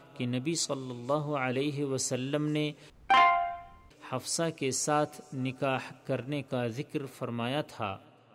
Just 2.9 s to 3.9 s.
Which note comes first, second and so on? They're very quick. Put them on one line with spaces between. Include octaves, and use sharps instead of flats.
G5 C6 F5